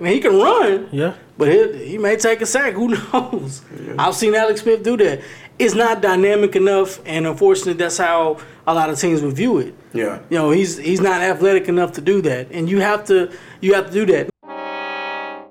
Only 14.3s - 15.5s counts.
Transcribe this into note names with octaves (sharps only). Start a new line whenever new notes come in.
G#2 G3 C#4 D#4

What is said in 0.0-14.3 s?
Now he can run. yeah, But he, he may take a sack. Who knows? I've seen Alex Smith do that. It's not dynamic enough, and unfortunately, that's how a lot of teams would view it. Yeah. You know, he's he's not athletic enough to do that, and you have to you have to do that.